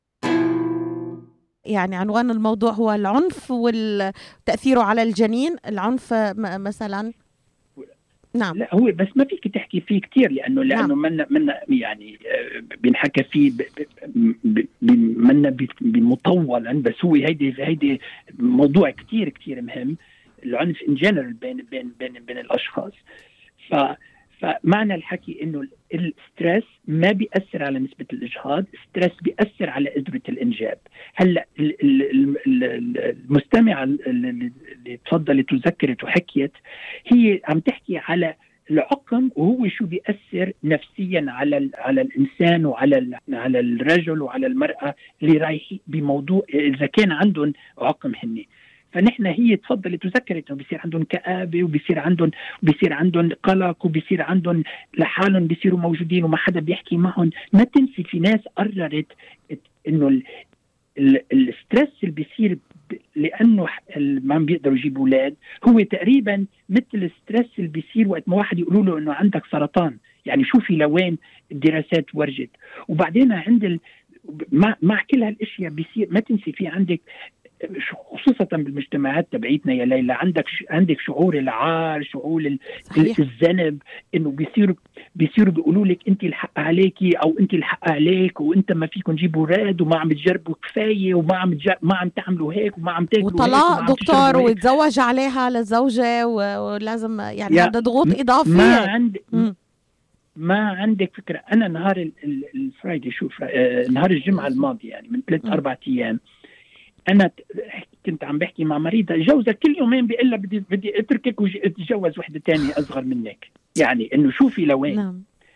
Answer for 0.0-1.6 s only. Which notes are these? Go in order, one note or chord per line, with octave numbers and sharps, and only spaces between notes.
B2 F3 E4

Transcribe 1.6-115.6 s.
يعني عنوان الموضوع هو العنف وتاثيره على الجنين. العنف مثلا نعم لا هو بس ما فيك تحكي فيه كثير لأنه لأنه نعم. منا منا يعني آه، بينحكى فيه ما بدنا نطولها بس هو هيدي هيدي موضوع كثير كثير مهم العنف in general بين بين بين بين الأشخاص ف فمعنى الحكي إنه ال stress ما بيأثر على نسبة الإجهاض ال stress بيأثر على قدرة الإنجاب. هلأ المستمعة اللي تفضلت وذكرت وحكيت هي عم تحكي على العقم وهو شو بيأثر نفسيا على على الإنسان وعلى على الرجل وعلى المرأة اللي رايحين بموضوع إذا كان عندهم عقم هني. فنحن هي تفضلت وذكرت إنه بصير عندهم كآبة وبصير عندهم بصير عندهم قلق وبصير عندهم لحالهم بصيروا موجودين وما حدا بيحكي معهم. ما تنسي في ناس قررت إنه ال stress اللي بيصير لأنه ما بيقدروا يجيبوا أولاد هو تقريبا مثل ال stress اللي بيصير وقت ما واحد يقولوا له إنه عندك سرطان. يعني شوفي لوين الدراسات ورجت. وبعدين عند ال... مع, مع كل هالأشياء بيصير ما تنسي في عندك خصوصا بالمجتمعات تبعيتنا يا ليلى. عندك عندك شعور العار شعور صحيح. الذنب إنه بيصيروا بيصيروا بيقولوا لك أنت الحق عليكي أو أنت الحق عليك وأنت ما فيكم تجيبوا راد وما عم تجربوا كفاية وما عم ما عم تعملوا هيك وما عم تاكلوا وطلاق دكتور ويتزوج عليها للزوجه ولازم يعني هذا ضغوط اضافيه ما عندي ما عندك فكرة. أنا نهار الفرايدي شو آه، نهار الجمعة الماضي يعني من ثلاث أربع أيام أنا كنت عم بحكي مع مريضة جوزها كل يومين بيقول لها بدي بدي أتركك واتجوز وحدة تانية أصغر منك يعني إنه شوفي لوين نعم.